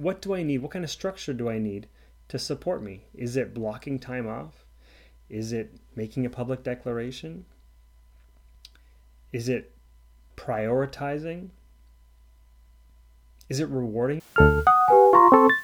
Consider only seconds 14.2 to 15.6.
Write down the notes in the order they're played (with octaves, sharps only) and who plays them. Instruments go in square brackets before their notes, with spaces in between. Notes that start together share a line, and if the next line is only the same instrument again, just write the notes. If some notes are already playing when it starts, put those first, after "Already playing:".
[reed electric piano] D2 A4 F6
[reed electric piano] F#5 [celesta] D#6
[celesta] G4 B4 G#5
[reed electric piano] F4 A#5 [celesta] C6 C#6
[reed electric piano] C4 A4
A6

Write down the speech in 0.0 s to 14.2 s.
what do I need? What kind of structure do I need to support me? Is it blocking time off? Is it making a public declaration? Is it prioritizing? Is it rewarding